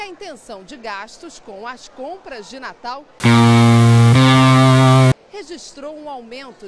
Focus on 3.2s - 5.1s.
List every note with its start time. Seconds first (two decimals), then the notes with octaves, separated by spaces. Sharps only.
3.25 A#2
4.15 C3